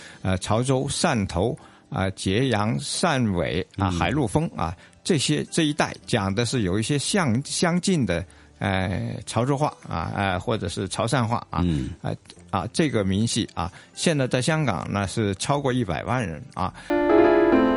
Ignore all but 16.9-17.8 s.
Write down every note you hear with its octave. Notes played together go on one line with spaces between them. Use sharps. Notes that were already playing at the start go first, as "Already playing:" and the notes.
Already playing: D4 F4
E4 G#4
F4
E4 G#4
A3 C4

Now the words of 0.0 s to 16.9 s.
呃潮州、汕头啊、揭阳、汕尾啊、海陆丰啊这些这一带讲的是有一些相相近的呃潮州话啊，呃或者是潮汕话啊，啊啊这个民系啊，现在在香港呢是超过一百万人啊，